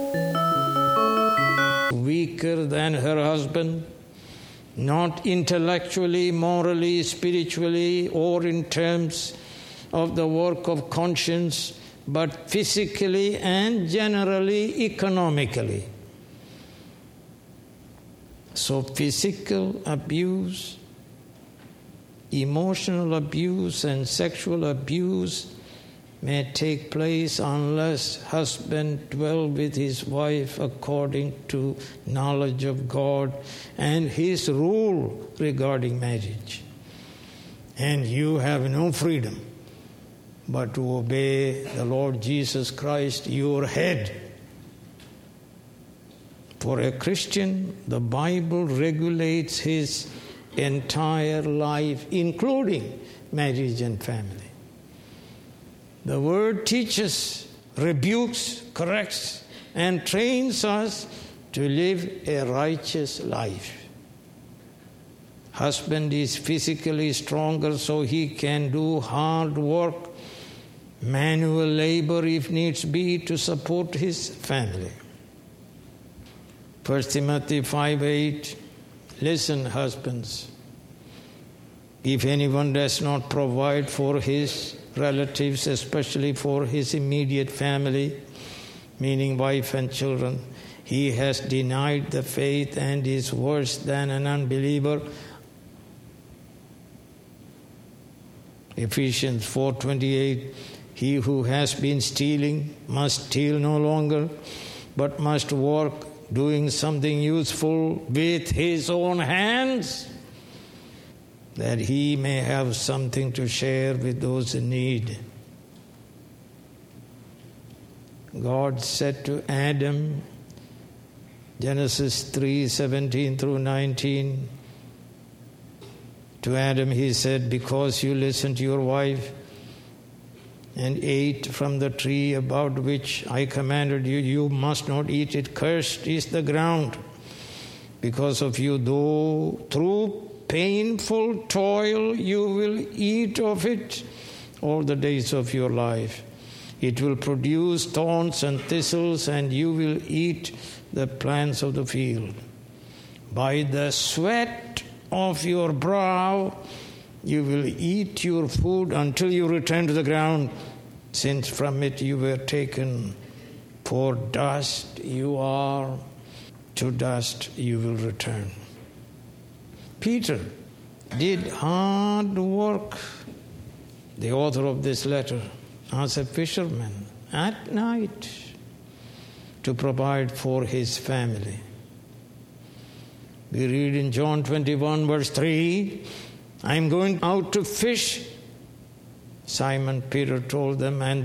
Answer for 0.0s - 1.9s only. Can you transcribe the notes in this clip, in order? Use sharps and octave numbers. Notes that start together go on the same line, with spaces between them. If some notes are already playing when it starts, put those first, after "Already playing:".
Already playing: C#4
E3 A6
E4 E6
C#3
C#4 E6
A3 C#6
E4 E6
C#3 B6
C#4 F#6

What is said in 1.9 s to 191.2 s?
weaker than her husband, not intellectually, morally, spiritually, or in terms of the work of conscience, but physically and generally economically. So, physical abuse emotional abuse and sexual abuse may take place unless husband dwell with his wife according to knowledge of God and his rule regarding marriage. And you have no freedom but to obey the Lord Jesus Christ, your head. For a Christian, the Bible regulates his entire life, including marriage and family. The word teaches, rebukes, corrects, and trains us to live a righteous life. Husband is physically stronger so he can do hard work, manual labor if needs be to support his family. 1 Timothy 5 8 Listen, husbands. If anyone does not provide for his relatives, especially for his immediate family, meaning wife and children, he has denied the faith and is worse than an unbeliever. Ephesians 4:28 He who has been stealing must steal no longer but must work doing something useful with his own hands that he may have something to share with those in need. God said to Adam, Genesis 3 17 through 19, to Adam he said, Because you listened to your wife and ate from the tree about which I commanded you, you must not eat it. Cursed is the ground because of you, though through painful toil you will eat of it all the days of your life. It will produce thorns and thistles, and you will eat the plants of the field. By the sweat of your brow, you will eat your food until you return to the ground, since from it you were taken. For dust you are, to dust you will return. Peter did hard work, the author of this letter, as a fisherman at night to provide for his family. We read in John 21, verse 3 I am going out to fish. Simon Peter told them, and